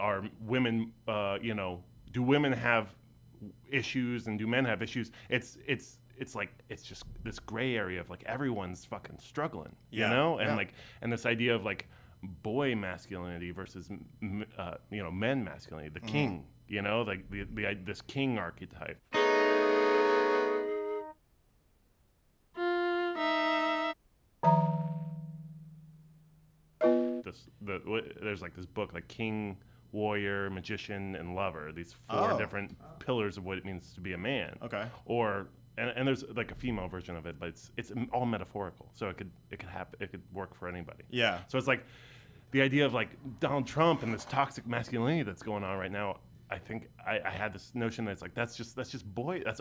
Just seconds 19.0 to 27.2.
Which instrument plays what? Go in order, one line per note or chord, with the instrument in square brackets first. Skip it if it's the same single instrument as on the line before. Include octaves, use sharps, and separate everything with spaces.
[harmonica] A3 B3 C#5 [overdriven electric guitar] D#4 [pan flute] G#4
[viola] F4
D#4 E5
[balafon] D#3 F3 E5 A#5
B3 F4 B4 D#5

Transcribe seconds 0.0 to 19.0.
Are women, uh, you know, do women have issues and do men have issues? It's it's it's like it's just this gray area of like everyone's fucking struggling, Yeah, you know, and yeah. like and this idea of like boy masculinity versus m- uh, you know men masculinity, Mm-hmm. the king, you know, like the, the this king archetype.